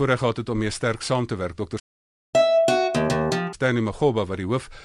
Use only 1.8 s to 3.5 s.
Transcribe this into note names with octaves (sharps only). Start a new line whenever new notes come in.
E5
F#4
D#2
D#2
F3